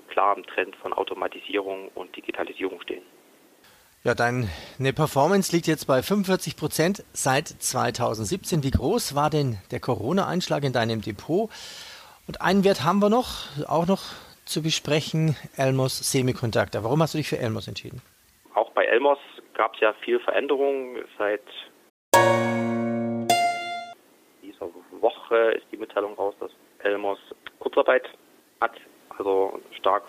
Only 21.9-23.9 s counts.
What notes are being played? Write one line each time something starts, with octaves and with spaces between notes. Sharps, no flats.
A#2 C#5 F#5 A#5
F5